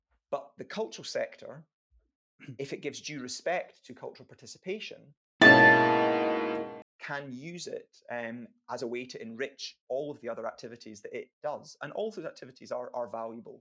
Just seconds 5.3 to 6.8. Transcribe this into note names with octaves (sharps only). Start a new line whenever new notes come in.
G#2 B2 A#3 C#4 E4 A5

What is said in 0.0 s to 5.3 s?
but the cultural sector, if it gives due respect to cultural participation,